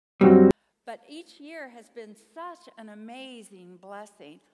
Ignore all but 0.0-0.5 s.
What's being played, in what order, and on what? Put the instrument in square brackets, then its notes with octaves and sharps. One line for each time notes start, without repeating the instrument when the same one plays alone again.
[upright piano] G2 F#3 C4 F#4 [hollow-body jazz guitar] G3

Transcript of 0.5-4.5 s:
But each year has been such an amazing blessing.